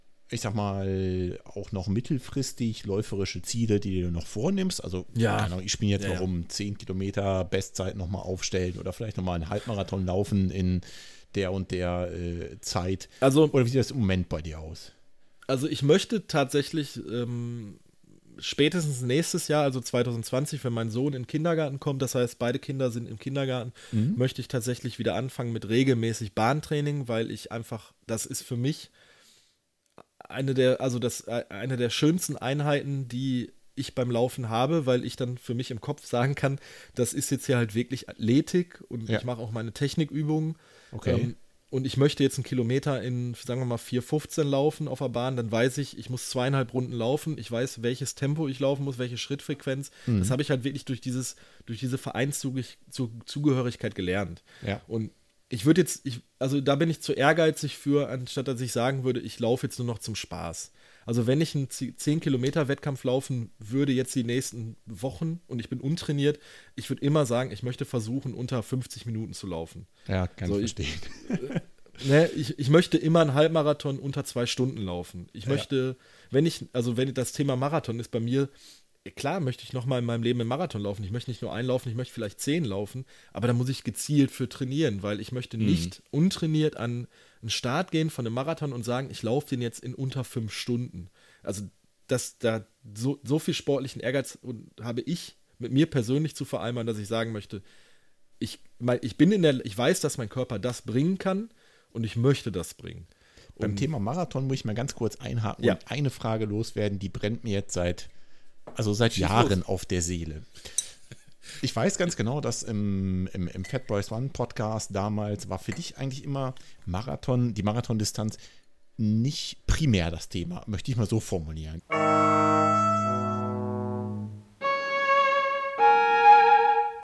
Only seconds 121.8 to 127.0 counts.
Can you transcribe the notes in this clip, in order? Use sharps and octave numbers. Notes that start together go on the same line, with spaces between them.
G#2 D#3 A4 C#5 E5
B2
C#5
A#4 G#5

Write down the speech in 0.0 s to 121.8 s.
ich sag mal, auch noch mittelfristig läuferische Ziele, die du noch vornimmst. Also, ja. Ahnung, ich spiele jetzt ja, noch um 10 Kilometer Bestzeit nochmal aufstellen oder vielleicht nochmal einen Halbmarathon laufen in der und der äh, Zeit. Also, oder wie sieht das im Moment bei dir aus? Also, ich möchte tatsächlich ähm, spätestens nächstes Jahr, also 2020, wenn mein Sohn in den Kindergarten kommt, das heißt, beide Kinder sind im Kindergarten, mhm. möchte ich tatsächlich wieder anfangen mit regelmäßig Bahntraining, weil ich einfach, das ist für mich eine der, also das, eine der schönsten Einheiten, die ich beim Laufen habe, weil ich dann für mich im Kopf sagen kann, das ist jetzt hier halt wirklich Athletik und ja. ich mache auch meine Technikübungen. Okay. Ähm, und ich möchte jetzt einen Kilometer in, sagen wir mal, 4,15 laufen auf der Bahn, dann weiß ich, ich muss zweieinhalb Runden laufen. Ich weiß, welches Tempo ich laufen muss, welche Schrittfrequenz. Mhm. Das habe ich halt wirklich durch, dieses, durch diese Vereinszugehörigkeit gelernt. Ja. Und ich würde jetzt, ich, also da bin ich zu ehrgeizig für, anstatt dass ich sagen würde, ich laufe jetzt nur noch zum Spaß. Also wenn ich einen 10 Kilometer Wettkampf laufen würde jetzt die nächsten Wochen und ich bin untrainiert, ich würde immer sagen, ich möchte versuchen, unter 50 Minuten zu laufen. Ja, kann so, ich verstehen. Ich, ne, ich, ich möchte immer einen Halbmarathon unter zwei Stunden laufen. Ich ja. möchte, wenn ich, also wenn das Thema Marathon ist bei mir, klar möchte ich nochmal in meinem Leben einen Marathon laufen. Ich möchte nicht nur einen laufen, ich möchte vielleicht zehn laufen, aber da muss ich gezielt für trainieren, weil ich möchte mhm. nicht untrainiert an einen Start gehen von einem Marathon und sagen, ich laufe den jetzt in unter fünf Stunden. Also dass da so, so viel sportlichen Ehrgeiz habe ich mit mir persönlich zu vereinbaren, dass ich sagen möchte, ich, ich bin in der, ich weiß, dass mein Körper das bringen kann und ich möchte das bringen. Beim Thema Marathon muss ich mal ganz kurz einhaken ja. und eine Frage loswerden, die brennt mir jetzt seit also seit Jahren los. auf der Seele. Ich weiß ganz genau, dass im, im, im Fat Boys One Podcast damals war für dich eigentlich immer Marathon, die Marathondistanz nicht primär das Thema, möchte ich mal so formulieren.